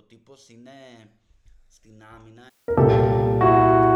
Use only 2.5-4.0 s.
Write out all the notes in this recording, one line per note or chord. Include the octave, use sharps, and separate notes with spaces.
A#4
C2 A#2 G4 A4
E4 F#4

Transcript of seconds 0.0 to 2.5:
τύπος είναι στην άμυνα,